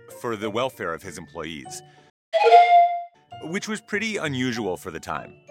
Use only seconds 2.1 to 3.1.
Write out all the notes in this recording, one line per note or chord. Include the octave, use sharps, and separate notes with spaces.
E5
G#5
A#4
F5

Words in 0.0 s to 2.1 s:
for the welfare of his employees,